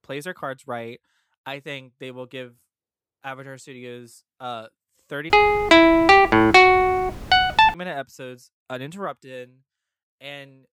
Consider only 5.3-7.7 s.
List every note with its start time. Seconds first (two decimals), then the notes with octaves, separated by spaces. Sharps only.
5.33 G#4
5.71 E4
6.09 G4
6.32 A2
6.54 F#4
7.32 F#5
7.59 A5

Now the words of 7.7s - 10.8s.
minute episodes uninterrupted and